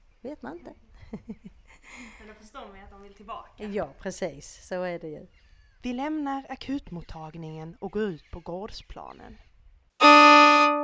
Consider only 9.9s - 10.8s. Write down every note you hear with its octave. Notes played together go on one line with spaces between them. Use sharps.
D4 D#6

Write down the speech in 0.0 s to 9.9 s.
vet man inte. Men då förstår man att de vill tillbaka. Ja precis, så är det ju. Vi lämnar akutmottagningen och går ut på gårdsplanen.